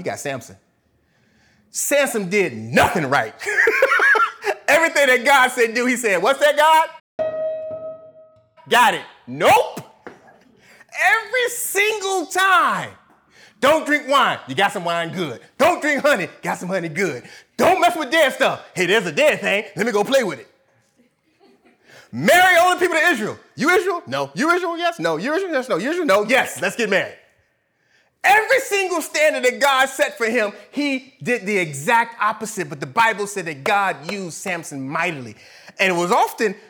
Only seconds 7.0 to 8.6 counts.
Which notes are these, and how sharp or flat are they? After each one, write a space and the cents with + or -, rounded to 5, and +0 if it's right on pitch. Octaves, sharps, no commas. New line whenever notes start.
D#5 +25
D#5 +40